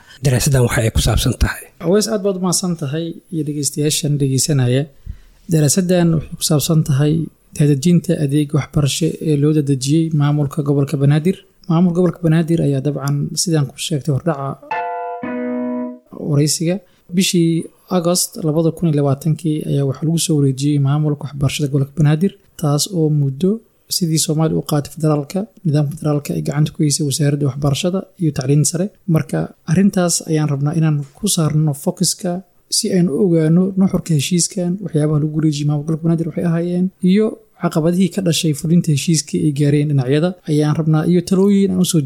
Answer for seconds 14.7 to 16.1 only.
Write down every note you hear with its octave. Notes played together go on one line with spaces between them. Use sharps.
B4 F5 A5
B3 D#4 B4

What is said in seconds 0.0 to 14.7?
daraasadan waxa ay ku saabsan tahay. Weys aad baad umaqsan tahay iyo dhegeystayaashan dhegeysanaya. Daraasadan waxay ku saabsan tahay daadejinta adeega waxbarasho ee loo dadejiyey maamulka gobolka banaadir maamulka gobolka banaadir ayaa dabcan sidaan ku sheegtay hordhaca